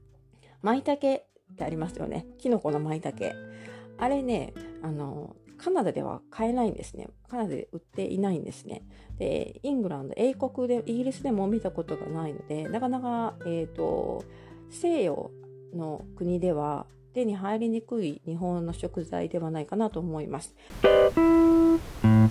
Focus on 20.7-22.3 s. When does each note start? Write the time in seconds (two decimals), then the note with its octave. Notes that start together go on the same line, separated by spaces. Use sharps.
20.84 G4 B4 C5 D5 D#5
21.17 E4
22.04 A2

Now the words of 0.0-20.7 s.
舞茸ってありますよね。キノコの舞茸。あれね、あの、カナダでは買えないんですね。カナダで売っていないんですね。で、イングランド、英国で、イギリスでも見たことがないので、なかなか、えっ、ー、と、西洋の国では手に入りにくい日本の食材ではないかなと思います。